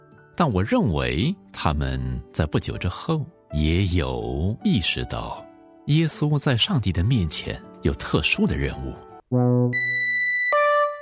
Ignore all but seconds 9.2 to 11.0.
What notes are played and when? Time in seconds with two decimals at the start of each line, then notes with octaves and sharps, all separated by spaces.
9.31 B2
9.73 B6
10.53 D5